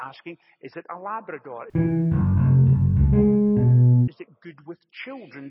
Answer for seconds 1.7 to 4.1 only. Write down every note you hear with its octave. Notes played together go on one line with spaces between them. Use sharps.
E3
F#1
F1
F#1
C#2
G#3
B2